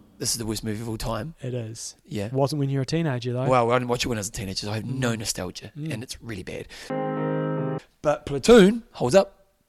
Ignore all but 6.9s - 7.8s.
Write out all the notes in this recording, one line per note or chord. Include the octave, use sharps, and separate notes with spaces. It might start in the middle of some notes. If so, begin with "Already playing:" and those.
Already playing: D#3 G#3 C4
D#3
C3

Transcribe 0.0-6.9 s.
this is the worst movie of all time. It is. Yeah. Wasn't when you were a teenager though. Well, I didn't watch it when I was a teenager, so I have no Mm. nostalgia, Mm. and it's really bad.